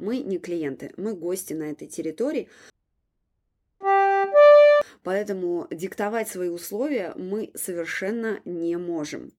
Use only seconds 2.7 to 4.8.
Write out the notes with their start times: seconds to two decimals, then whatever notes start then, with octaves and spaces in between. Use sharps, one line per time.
3.83 G4
4.34 D5